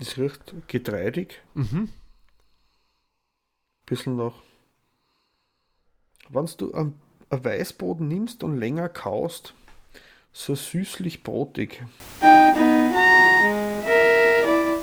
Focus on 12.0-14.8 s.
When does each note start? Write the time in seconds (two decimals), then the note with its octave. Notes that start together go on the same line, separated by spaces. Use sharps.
12.22 D#4 G5
12.55 B3 D#4
12.93 F#4 A#5
13.42 G#3
13.84 A#4 E5
14.44 E4 D5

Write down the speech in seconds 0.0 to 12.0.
Das riecht getreidig, Mhm. bisschen nach. Wenn du einen, einen Weißboden nimmst und länger kaust, so süßlich-brotig.